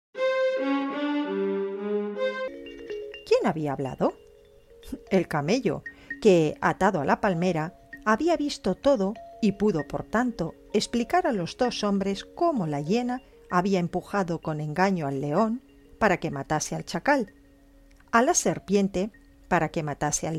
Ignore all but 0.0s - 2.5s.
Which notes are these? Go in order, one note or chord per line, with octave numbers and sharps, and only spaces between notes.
C5
C#4
D4
G3
G#3
C5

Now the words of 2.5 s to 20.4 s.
¿Quién había hablado? El camello, que, atado a la palmera, había visto todo y pudo, por tanto, explicar a los dos hombres cómo la hiena había empujado con engaño al león para que matase al chacal, a la serpiente para que matase al